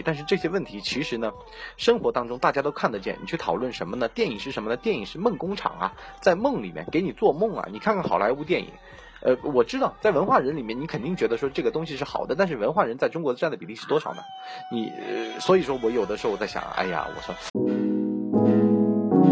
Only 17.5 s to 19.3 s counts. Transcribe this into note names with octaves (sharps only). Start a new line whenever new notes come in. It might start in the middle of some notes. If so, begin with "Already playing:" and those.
B2 G#3 B3 D#4 F#4
A2 G#3 B3 E4 G#4
D#3 F#3 C#4